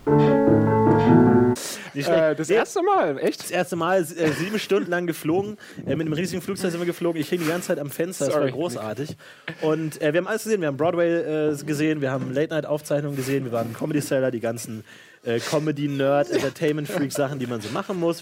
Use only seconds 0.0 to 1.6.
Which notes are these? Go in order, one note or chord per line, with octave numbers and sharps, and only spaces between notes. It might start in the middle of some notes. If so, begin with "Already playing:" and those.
D3 A3
C#4
A2 D#3
A3
D#3 A#3
B2 E3
B2 F3